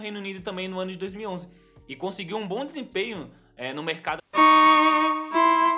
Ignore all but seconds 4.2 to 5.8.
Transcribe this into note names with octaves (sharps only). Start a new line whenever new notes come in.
D#4 C#6
E4 C6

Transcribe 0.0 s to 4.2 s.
Reino Unido também no ano de 2011. E conseguiu um bom desempenho é, no mercado